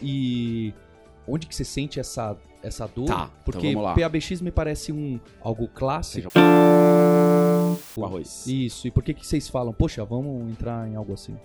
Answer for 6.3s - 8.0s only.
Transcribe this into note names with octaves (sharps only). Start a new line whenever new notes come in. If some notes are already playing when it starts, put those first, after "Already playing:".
D3 F3 D4